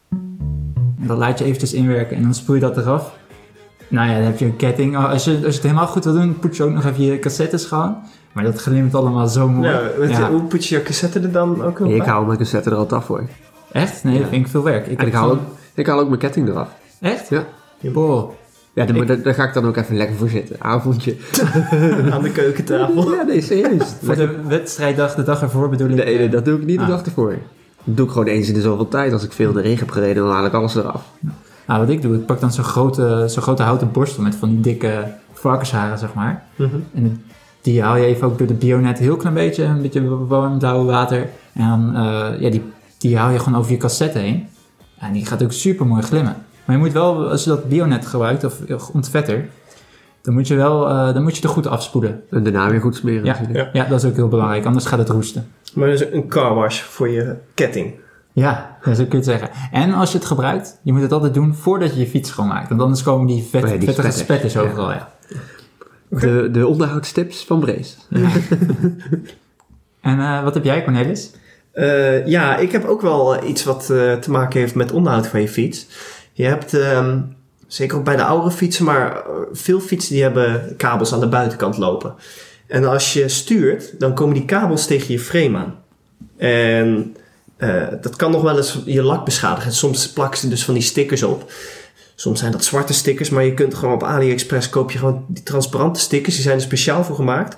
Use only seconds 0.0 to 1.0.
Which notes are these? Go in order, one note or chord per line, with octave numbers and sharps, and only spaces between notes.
F#3
D2
B2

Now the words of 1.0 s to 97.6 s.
En dat laat je eventjes inwerken en dan spoel je dat eraf. Nou ja, dan heb je een ketting. Oh, als, je, als je het helemaal goed wil doen, poets je ook nog even je cassettes schoon. Maar dat glimt allemaal zo mooi. Ja, ja. Hoe poets je je cassette er dan ook op? Ik haal mijn cassette er altijd af voor. Echt? Nee, ja. dat vind ik veel werk. Ik, en ik, haal ook, ik haal ook mijn ketting eraf. Echt? Ja. Boah. Ja, daar, ik... daar, ga ik dan ook even lekker voor zitten. Avondje. Aan de keukentafel. Ja, nee, serieus. voor de wedstrijddag, de dag ervoor bedoel ik? Nee, nee dat doe ik niet ah. de dag ervoor. Dat doe ik gewoon eens in de zoveel tijd. Als ik veel de regen heb gereden, dan haal ik alles eraf. Nou, wat ik doe, ik pak dan zo'n grote, zo'n grote houten borstel met van die dikke varkensharen, zeg maar. Mm -hmm. En die haal je even ook door de bionet heel klein beetje, een beetje warm blauw water. En dan, uh, ja, die, die haal je gewoon over je cassette heen. En die gaat ook super mooi glimmen. Maar je moet wel, als je dat bionet gebruikt, of ontvetter, Dan moet je wel, eh, dan moet je er goed afspoelen. En daarna weer goed smeren Ja. natuurlijk. Ja. Ja, dat is ook heel belangrijk, anders gaat het roesten. Maar dus een car wash voor je ketting. Ja, dat zou ik het zeggen. En als je het gebruikt, je moet het altijd doen voordat je je fiets schoonmaakt. Want anders komen die, vet, Oh ja, die vettige spetters. spetters overal. Ja. De, de onderhoudstips van Brees. En eh, wat heb jij, Cornelis? Eh, ja, ik heb ook wel iets wat eh, te maken heeft met onderhoud van je fiets. Je hebt, ehm, zeker ook bij de oudere fietsen, maar eh, veel fietsen die hebben kabels aan de buitenkant lopen. En als je stuurt, dan komen die kabels tegen je frame aan. En eh, dat kan nog wel eens je lak beschadigen. En soms plakken ze dus van die stickers op. Soms zijn dat zwarte stickers, maar je kunt gewoon op AliExpress koop je gewoon die transparante stickers. Die zijn er speciaal voor gemaakt.